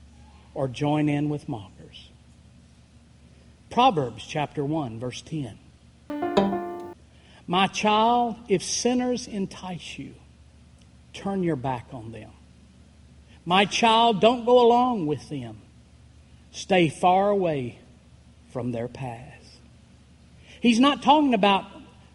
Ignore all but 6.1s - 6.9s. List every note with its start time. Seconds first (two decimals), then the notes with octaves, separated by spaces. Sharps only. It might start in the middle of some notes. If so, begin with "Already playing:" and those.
Already playing: D4
6.22 F4
6.37 G3
6.52 F4